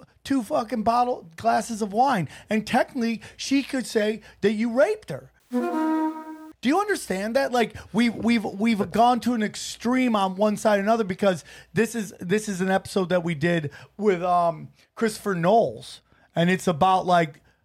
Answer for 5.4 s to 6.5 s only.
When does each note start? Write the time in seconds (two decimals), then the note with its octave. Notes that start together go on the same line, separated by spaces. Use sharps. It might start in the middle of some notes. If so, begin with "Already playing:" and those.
5.52 B3
5.61 F4
5.71 D#4